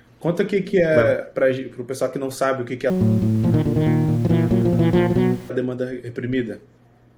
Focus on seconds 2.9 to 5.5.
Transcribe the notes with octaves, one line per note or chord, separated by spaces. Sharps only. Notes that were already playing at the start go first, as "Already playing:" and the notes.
Already playing: F#3
A2
A2
A#2 F3
D#3
A#2 D3
D#3
A#2
A#2
F3
A#2 E3
A#2 F#3
F3
A#2
E3
A#2 F3
F3
B2 F#3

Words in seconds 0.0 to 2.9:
Conta o que, que é, para o pessoal que não sabe, o que, que é